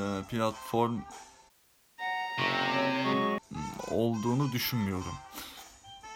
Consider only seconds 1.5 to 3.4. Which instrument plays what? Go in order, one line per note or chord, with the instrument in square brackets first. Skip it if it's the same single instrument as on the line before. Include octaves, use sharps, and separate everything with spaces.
[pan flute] F#5 [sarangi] A#5
[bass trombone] F#1 [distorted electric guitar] C3 [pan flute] C#6
[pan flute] C#5
[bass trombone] F#3 [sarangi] G#3 [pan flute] C#6